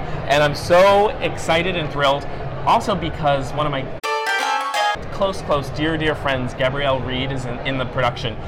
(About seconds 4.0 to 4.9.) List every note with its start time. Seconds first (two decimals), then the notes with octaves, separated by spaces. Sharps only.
4.04 A4 D5
4.26 G4 A#4
4.39 C4 C#4 A4 G#5
4.61 C#6
4.74 A#4 D#5 F5 G#5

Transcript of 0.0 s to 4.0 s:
And I'm so excited and thrilled. Also, because one of my